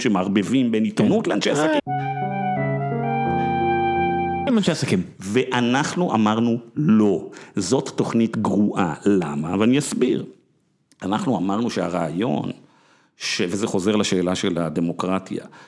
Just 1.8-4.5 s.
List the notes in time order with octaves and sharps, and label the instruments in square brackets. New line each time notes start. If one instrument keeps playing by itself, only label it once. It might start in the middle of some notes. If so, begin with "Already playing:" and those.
[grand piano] C#3 [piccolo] F#5
[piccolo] G5
F#5
[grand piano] G3
[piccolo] G5
F#5
[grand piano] C#3 [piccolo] E5
[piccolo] F5
[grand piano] A#3
[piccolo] G5
[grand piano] F2
F3
F2